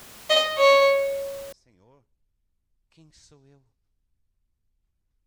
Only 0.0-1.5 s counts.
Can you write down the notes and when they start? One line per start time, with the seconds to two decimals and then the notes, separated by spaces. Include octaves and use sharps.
0.30 D#5
0.58 C#5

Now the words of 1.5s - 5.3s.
Senhor, quem sou eu?